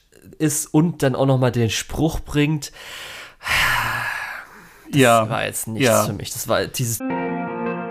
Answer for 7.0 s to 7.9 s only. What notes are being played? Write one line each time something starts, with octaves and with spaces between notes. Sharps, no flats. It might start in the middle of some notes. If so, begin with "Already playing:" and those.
Already playing: C4
F3 A#4
A#3
F3
A#3 C5